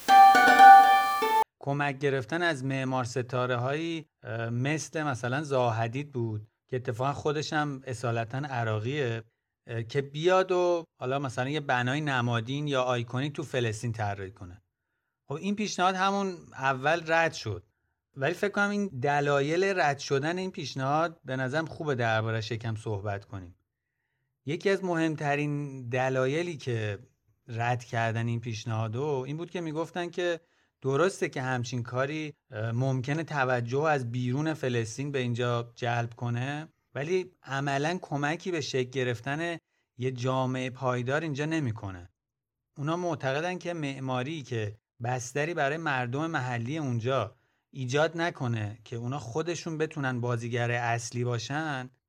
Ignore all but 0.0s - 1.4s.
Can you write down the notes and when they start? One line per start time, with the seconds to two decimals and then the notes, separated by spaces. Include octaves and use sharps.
0.08 D5 G5
0.35 F#5
0.47 D5 F#5
0.59 G5
0.83 D5
1.22 A4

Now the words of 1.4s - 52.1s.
کمک گرفتن از معمار ستاره هایی مثل مثلا زاهدید بود که اتفاقا خودش هم اصالتا عراقیه. که بیاد و حالا مثلا یه بنای نمادین یا آیکونیک تو فلسطین طراحی کنه. خب این پیشنهاد همون اول رد شد. ولی فکر کنم این دلایل رد شدن این پیشنهاد به نظرم خوبه دربارش یکم صحبت کنیم. یکی از مهمترین دلایلی که رد کردن این پیشنهادو این بود که می‌گفتن که درسته که همچین کاری ممکنه توجه از بیرون فلسطین به اینجا جلب کنه. ولی عملا کمکی به شکل گرفتن یه جامعه پایدار اینجا نمی‌کنه. اونا معتقدن که معماری که بستری برای مردم محلی اونجا ایجاد نکنه که اونا خودشون بتونن بازیگر اصلی باشن